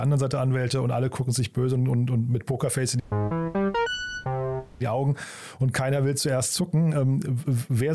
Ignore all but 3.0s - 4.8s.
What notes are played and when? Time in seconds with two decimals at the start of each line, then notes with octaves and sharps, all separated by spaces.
3.12 G#2
3.31 E3
3.55 G3
3.74 A#4
3.86 F#6
4.26 C3